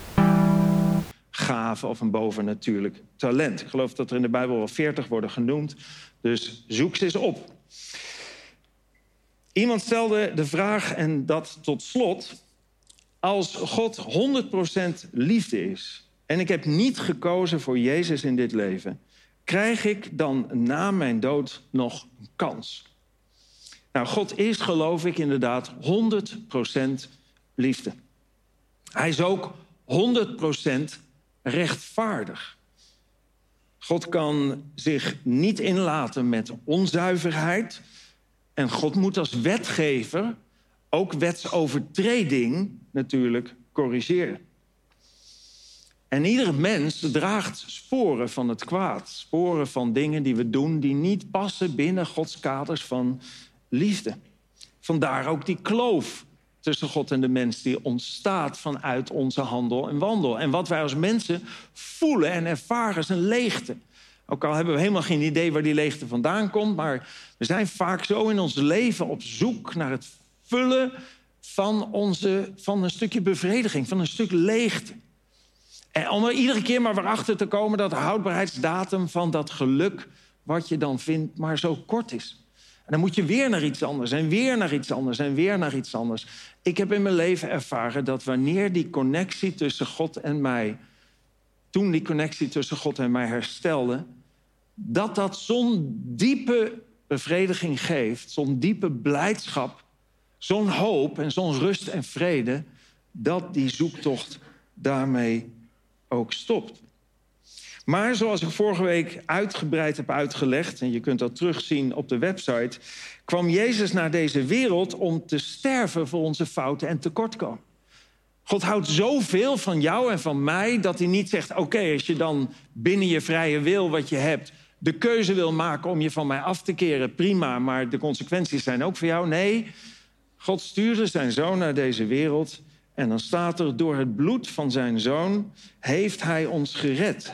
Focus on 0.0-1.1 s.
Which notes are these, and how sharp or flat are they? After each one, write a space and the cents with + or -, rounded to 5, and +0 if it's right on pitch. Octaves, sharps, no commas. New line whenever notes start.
E3 +0 G3 +0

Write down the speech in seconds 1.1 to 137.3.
gave of een bovennatuurlijk talent. Ik geloof dat er in de Bijbel wel veertig worden genoemd, dus zoek ze eens op. Iemand stelde de vraag, en dat tot slot, als God 100% liefde is en ik heb niet gekozen voor Jezus in dit leven, krijg ik dan na mijn dood nog een kans? Nou, God is, geloof ik, inderdaad 100% liefde. Hij is ook 100% rechtvaardig. God kan zich niet inlaten met onzuiverheid. En God moet als wetgever ook wetsovertreding natuurlijk corrigeren. En iedere mens draagt sporen van het kwaad. Sporen van dingen die we doen die niet passen binnen Gods kaders van liefde. Vandaar ook die kloof tussen God en de mens die ontstaat vanuit onze handel en wandel. En wat wij als mensen voelen en ervaren is een leegte. Ook al hebben we helemaal geen idee waar die leegte vandaan komt, maar we zijn vaak zo in ons leven op zoek naar het vullen van, onze, van een stukje bevrediging, van een stuk leegte. En om er iedere keer maar weer achter te komen dat de houdbaarheidsdatum van dat geluk, wat je dan vindt, maar zo kort is. En dan moet je weer naar iets anders en weer naar iets anders en weer naar iets anders. Ik heb in mijn leven ervaren dat wanneer die connectie tussen God en mij, toen die connectie tussen God en mij herstelde, dat dat zo'n diepe bevrediging geeft, zo'n diepe blijdschap, zo'n hoop en zo'n rust en vrede, dat die zoektocht daarmee ook stopt. Maar zoals ik vorige week uitgebreid heb uitgelegd, en je kunt dat terugzien op de website, kwam Jezus naar deze wereld om te sterven voor onze fouten en tekortkomen. God houdt zoveel van jou en van mij dat hij niet zegt: Oké, als je dan binnen je vrije wil wat je hebt, de keuze wil maken om je van mij af te keren, prima, maar de consequenties zijn ook voor jou. Nee, God stuurde zijn zoon naar deze wereld en dan staat er, door het bloed van zijn zoon heeft hij ons gered.